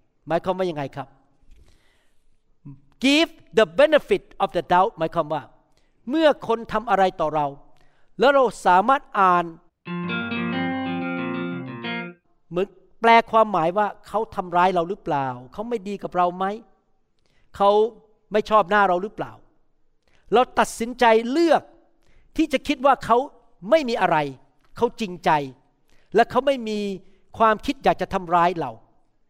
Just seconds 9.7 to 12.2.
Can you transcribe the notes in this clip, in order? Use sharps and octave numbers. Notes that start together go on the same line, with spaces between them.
F3
G2
A#3
G2
A#3
F3
G2 C4
G2
F3
F3
A#2
F3
C2
A#2
F3 A#3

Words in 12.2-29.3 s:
เหมือนแปลความหมายว่าเขาทำร้ายเราหรือเปล่า เขาไม่ดีกับเราไหมเขาไม่ชอบหน้าเราหรือเปล่าเราตัดสินใจเลือกที่จะคิดว่าเขาไม่มีอะไรเขาจริงใจและเขาไม่มีความคิดอยากจะทำร้ายเรา